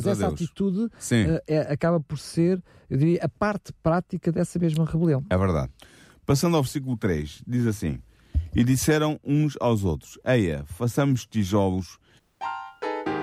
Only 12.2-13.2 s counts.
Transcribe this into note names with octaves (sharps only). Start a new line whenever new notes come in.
G5 A5 A#5 C6 F6
D#4 G#4 A4 B4
D#1 G#2 D#3 G4 G#4